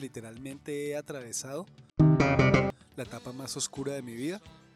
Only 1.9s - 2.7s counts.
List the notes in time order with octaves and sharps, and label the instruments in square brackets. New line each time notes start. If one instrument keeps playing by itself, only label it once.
[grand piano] C3 [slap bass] D#3
[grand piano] F2 [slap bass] C#3
[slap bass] C3 [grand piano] G3
[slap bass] C3